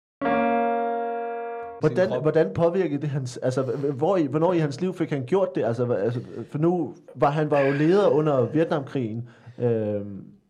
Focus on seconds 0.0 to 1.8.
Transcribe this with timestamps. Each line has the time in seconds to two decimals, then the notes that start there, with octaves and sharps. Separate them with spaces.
0.21 A#3 C#4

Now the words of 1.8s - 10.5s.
Hvordan, krop. hvordan påvirkede det hans, altså hvor, i- hvornår i hans liv fik han gjort det? Altså, altså for nu var han var jo leder under Vietnamkrigen. Øhm,